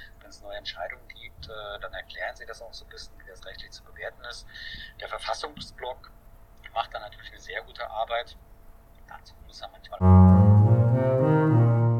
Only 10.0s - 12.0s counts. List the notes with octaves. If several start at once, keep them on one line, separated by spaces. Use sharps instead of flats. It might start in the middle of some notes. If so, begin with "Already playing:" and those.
Already playing: F#2
G#2
A#2
C3
D#3
A#2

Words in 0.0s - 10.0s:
wenn es neue Entscheidungen gibt, äh, dann erklären sie das auch so ein bisschen, wie das rechtlich zu bewerten ist. Der Verfassungsblock macht da natürlich eine sehr gute Arbeit. Dazu muss er manchmal